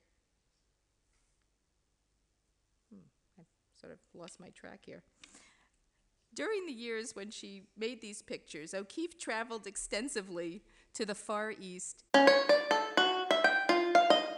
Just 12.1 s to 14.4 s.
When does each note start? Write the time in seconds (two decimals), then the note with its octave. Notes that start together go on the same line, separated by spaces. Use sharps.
12.14 C#4
12.27 C#5
12.49 D5
12.71 A4
12.97 F#4
13.31 E5
13.44 G5
13.69 F4
13.95 F5
14.10 D#5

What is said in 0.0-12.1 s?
Hmm, I sort of lost my track here. During the years when she made these pictures, O'Keeffe traveled extensively to the Far East,